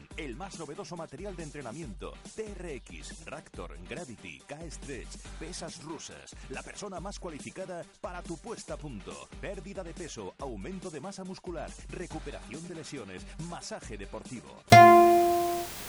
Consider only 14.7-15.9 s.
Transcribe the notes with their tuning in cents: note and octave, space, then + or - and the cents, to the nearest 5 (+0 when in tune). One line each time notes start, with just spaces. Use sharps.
F4 -10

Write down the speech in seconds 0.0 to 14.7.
El más novedoso material de entrenamiento. TRX, Raptor, Gravity, K-Stretch, pesas rusas. La persona más cualificada para tu puesta a punto. Pérdida de peso, aumento de masa muscular, recuperación de lesiones, masaje deportivo.